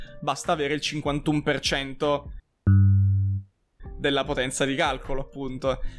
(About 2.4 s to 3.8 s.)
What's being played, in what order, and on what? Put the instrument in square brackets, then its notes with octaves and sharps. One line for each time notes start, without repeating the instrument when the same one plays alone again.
[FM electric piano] G2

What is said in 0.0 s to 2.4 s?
Basta avere il 51%